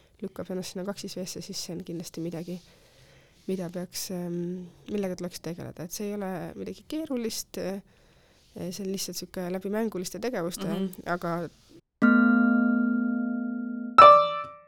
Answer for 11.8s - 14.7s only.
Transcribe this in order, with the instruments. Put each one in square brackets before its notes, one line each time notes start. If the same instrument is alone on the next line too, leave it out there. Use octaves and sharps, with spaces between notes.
[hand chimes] A3 B3 F6
[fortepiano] D5 E6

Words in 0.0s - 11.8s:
lükkab ennast sinna kaksisveesse, siis see on kindlasti midagi, mida peaks, ähm, millega tuleks tegeleda, et see ei ole midagi keerulist, äh, see on lihtsalt niisugune läbi mänguliste tegevuste mm, -hmm. aga